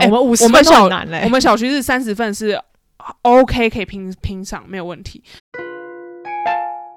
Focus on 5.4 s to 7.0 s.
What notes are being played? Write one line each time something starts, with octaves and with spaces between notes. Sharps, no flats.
F4 B4
G#5 C#7 D7
F5 A5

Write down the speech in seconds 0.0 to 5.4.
我们五十我们小分都难嘞我，们小区是三十份是 OK 可以拼拼上没有问题，